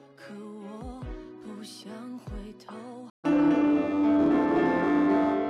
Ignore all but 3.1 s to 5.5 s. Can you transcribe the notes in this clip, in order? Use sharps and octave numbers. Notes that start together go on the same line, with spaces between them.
E3 D4
F3
E3
A2 D4
G2
D4
A3
E2
F2 F3
E2
F3
F2
G2 F3
G2 A3